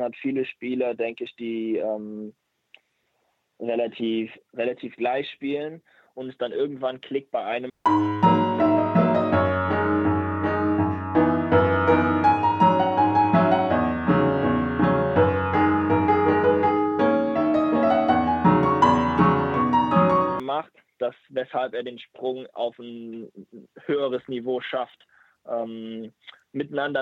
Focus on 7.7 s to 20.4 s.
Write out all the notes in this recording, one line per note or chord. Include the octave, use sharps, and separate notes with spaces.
G#2 B5
F#3 A#3 A#5
G#2 E5
D#5
F#3 A#3 E5
D#5
F#2 C#5
D#3 G#3 D#4
F#2
D#3 G#3 D#4
F#2
E3 B3 D#4
F#2 B4
E3 B3 D#4 A#4
G#2 G#5
A#5
F#3 C#4 A#5
F#5
G#2 G#5
G#5
F#3 C#4 E5
F#5
E2 D#5
C#3 F#3 C#4
E2
C#3 F#3 C#4
F#2 B4
D#3 G#3 G#4
F#2 A#4
G#4
D#3 G#3 A#4
B4
D#3 G#4
A#3 C#4 A#4
D#3 E5
D#5
A#3 C#4
E5
F#5
E2 F#5
G#5
C#3 F#3 A#5
C#6
E2 B5
C#3 F#3 C#6
B2 C#6
A#5
F#3 C#4 D#6
C#6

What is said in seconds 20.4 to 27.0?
macht, das, weshalb er den Sprung auf ein höheres Niveau schafft. Ähm, miteinander